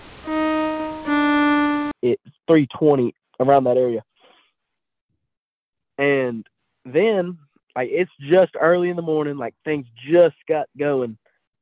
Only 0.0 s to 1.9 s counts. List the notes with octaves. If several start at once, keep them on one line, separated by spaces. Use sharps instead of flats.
D#4
D4